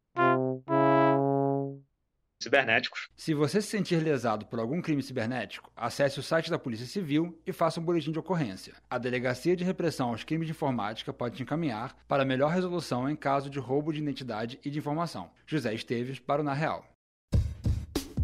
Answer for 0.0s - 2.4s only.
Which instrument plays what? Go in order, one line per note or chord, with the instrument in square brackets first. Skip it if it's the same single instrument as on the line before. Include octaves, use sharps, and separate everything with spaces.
[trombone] C3 [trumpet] F4
[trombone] C#3 [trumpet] E4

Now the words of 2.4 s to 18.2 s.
Cibernéticos. Se você se sentir lesado por algum crime cibernético, acesse o site da Polícia Civil e faça um boletim de ocorrência. A Delegacia de Repressão aos Crimes de Informática pode te encaminhar para melhor resolução em caso de roubo de identidade e de informação. José Esteves para o Na Real.